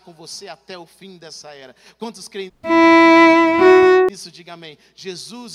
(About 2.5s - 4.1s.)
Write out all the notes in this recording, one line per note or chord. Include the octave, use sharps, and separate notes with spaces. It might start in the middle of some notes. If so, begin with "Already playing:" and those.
E4
F#4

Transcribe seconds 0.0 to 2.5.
com você até o fim dessa era. Quantos creem